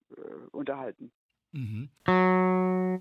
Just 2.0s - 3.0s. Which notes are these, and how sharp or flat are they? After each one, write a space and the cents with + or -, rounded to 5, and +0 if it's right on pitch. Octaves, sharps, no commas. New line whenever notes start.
F#3 -5